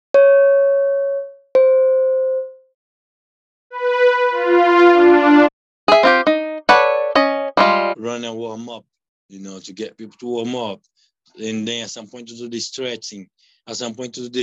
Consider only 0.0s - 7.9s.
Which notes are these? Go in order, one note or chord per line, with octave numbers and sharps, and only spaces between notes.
C#5
C5
B4
F4
D4
G#4 E5
C4 F4 G4
D#4
A4 B4 C#5 D5 F#5
C#4 D#5
G3 G#3 F4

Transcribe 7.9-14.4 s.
run and warm up, you know, to get people to warm up, and then at some point to do the stretching, at some point to do the